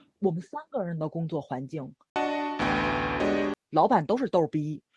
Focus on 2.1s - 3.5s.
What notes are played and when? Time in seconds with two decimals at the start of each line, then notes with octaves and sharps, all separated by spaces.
2.16 D4 F#4 D#5 F#5 A5
2.59 A1 D2 B3 F#4 G5
3.20 G#3 D4 F#4 G4 C#5 D#5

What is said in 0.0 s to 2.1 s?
我们三个人的工作环境，